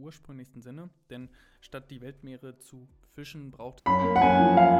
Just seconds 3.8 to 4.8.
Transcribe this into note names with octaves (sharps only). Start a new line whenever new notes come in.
F#2 B5
A#3
F#5
F#2 G#5
F3
F5